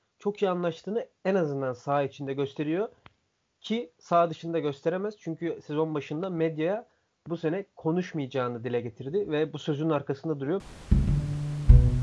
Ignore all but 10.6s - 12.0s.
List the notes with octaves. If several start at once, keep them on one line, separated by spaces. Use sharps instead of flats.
C#3
D3
B2